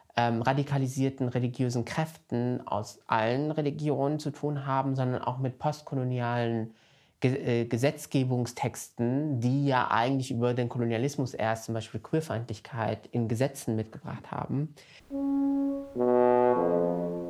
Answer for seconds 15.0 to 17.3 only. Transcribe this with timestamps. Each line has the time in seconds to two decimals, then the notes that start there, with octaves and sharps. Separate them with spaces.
15.11 C#4
15.96 B2
16.56 F2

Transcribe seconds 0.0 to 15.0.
ähm, radikalisierten religiösen Kräften aus allen Religionen zu tun haben, sondern auch mit postkolonialen äh, Gesetzgebungstexten, die ja eigentlich über den Kolonialismus erst zum Beispiel Queerfeindlichkeit in Gesetzen mitgebracht haben,